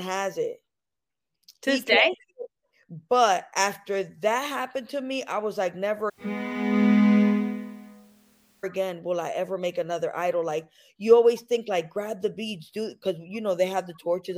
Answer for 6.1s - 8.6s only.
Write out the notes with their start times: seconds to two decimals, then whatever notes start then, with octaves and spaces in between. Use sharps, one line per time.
6.21 G#3 B3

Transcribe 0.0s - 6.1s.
has it to this day. But after that happened to me, I was like, never